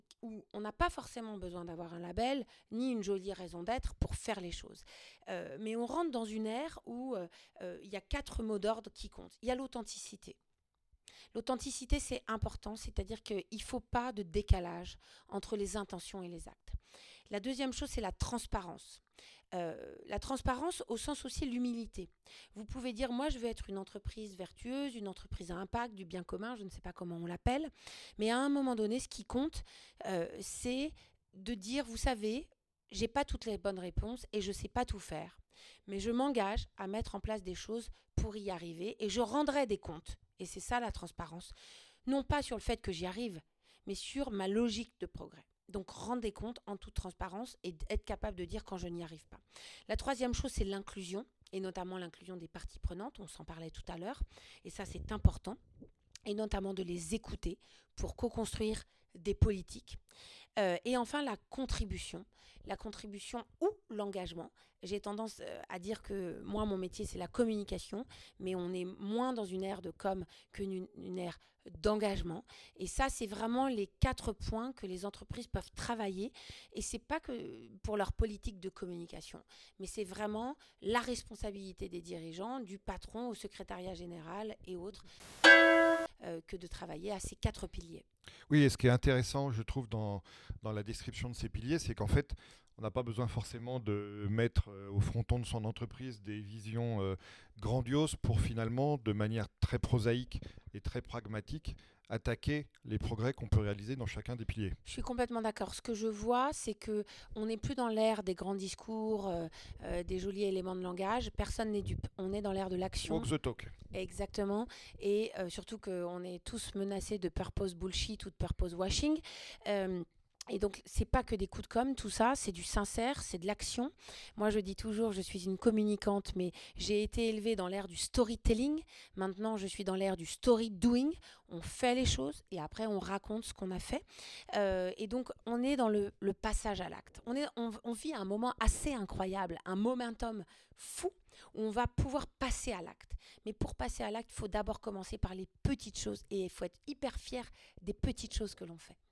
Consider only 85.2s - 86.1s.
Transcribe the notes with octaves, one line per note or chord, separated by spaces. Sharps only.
E4 C#5 G6